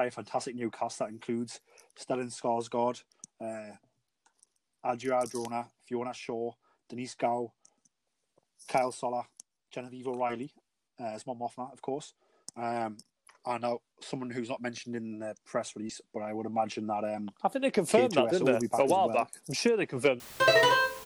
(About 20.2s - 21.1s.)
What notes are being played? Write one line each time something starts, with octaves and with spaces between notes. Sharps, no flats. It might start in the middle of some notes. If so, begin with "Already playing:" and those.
C5
E5
A#4
B4
C5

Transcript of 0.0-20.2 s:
a fantastic new cast that includes Stellan Skarsgård, uh, Adria Arjona, Fiona Shaw, Denise Gough, Kyle Soller, Genevieve O'Reilly uh, as Mon Mothma, of course. Um, and uh, someone who's not mentioned in the press release, but I would imagine that. Um, I think they confirmed that, K2SO didn't they? A while well. back. I'm sure they confirmed